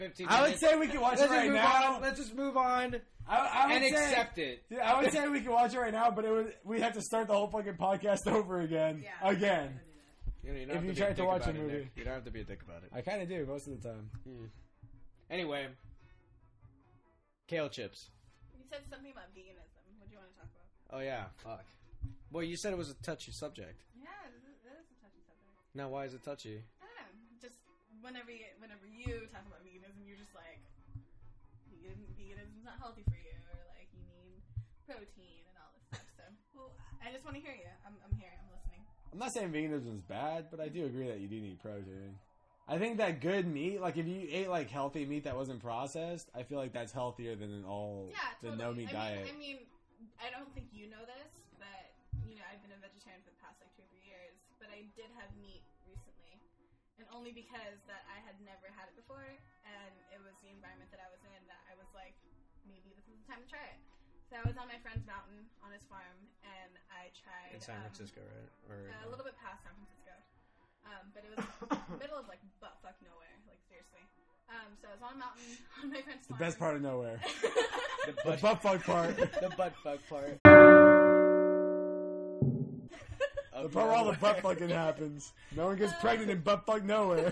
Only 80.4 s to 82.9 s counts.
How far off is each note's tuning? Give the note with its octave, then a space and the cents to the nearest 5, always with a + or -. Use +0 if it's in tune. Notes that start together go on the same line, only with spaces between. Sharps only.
F#3 +0 D4 +20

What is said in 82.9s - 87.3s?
The part where all the butt fucking happens. No one gets pregnant in butt fuck nowhere.